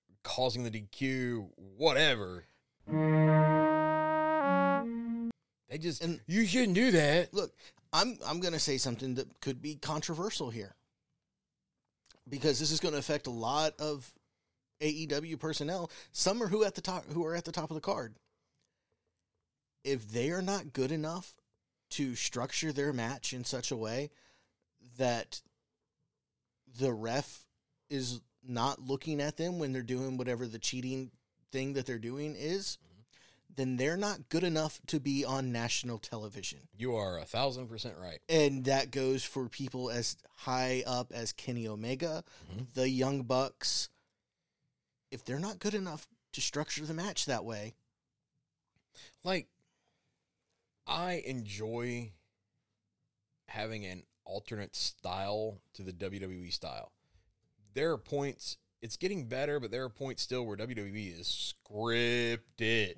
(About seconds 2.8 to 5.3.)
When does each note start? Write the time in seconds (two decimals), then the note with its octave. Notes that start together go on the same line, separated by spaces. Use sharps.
2.90 D#3
3.28 D#4
4.41 F#3 C#4
4.78 A#3